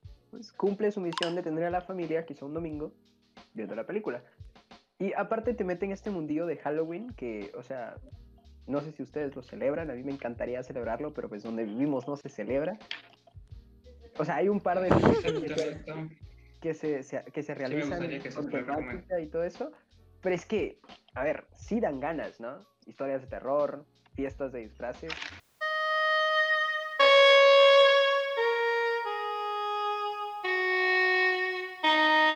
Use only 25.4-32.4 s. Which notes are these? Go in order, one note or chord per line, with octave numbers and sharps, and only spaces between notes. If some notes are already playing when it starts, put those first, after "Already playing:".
D#5
C#5
A#4
G#4
F#4
D#4